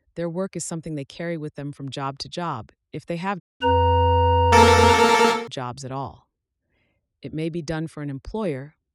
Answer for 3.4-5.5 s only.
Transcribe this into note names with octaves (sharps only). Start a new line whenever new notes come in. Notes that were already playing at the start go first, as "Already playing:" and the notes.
F2 B4 A#5
A#3 A4 A#4